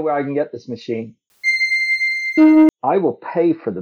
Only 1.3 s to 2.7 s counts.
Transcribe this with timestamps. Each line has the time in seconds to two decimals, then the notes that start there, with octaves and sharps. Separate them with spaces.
1.43 C7
2.37 D#4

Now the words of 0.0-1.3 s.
where I can get this machine,